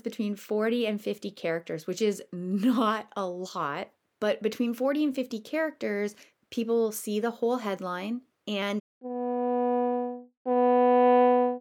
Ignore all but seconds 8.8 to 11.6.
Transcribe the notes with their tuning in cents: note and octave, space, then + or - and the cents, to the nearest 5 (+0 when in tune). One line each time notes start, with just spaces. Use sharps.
B3 -10
B3 +5